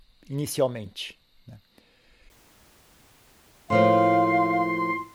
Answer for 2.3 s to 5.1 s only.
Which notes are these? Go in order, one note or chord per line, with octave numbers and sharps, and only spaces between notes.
A2 F3 A#3 F5 C6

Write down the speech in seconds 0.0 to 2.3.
inicialmente. Né?